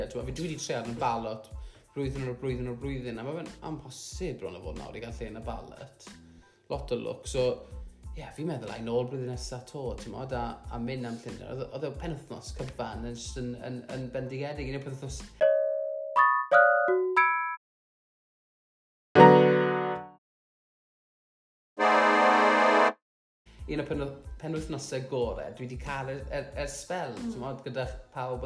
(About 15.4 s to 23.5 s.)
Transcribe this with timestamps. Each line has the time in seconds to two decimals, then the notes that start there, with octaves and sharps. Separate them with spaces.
15.41 C#5 D#5
16.16 B5 C#6 D#6 A6
16.51 C#5 D5 F5 D#6 F6 F#6
16.88 F#4
17.17 B5 E6 G#6 C#7 D7
19.15 D3 F#3 B3 A#5
21.79 A3 B3 D#4 G#4 C5 D5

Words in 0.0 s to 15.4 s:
a e? fi dwi wedi treiad yn balot blwyddyn o'r blwyddyn o'r blwyddyn, a mae fe'n amposib bron o fod nawr i gael lle yn y balot. Lot o look, so ie, yeah, fi'n meddwl ai nôl blwyddyn nesaf to, ti'n modd, a, a mynd am llunio. Oedd y penwthnos cyfan yn, yn, yn, yn bendigedig, un o'r penwthnos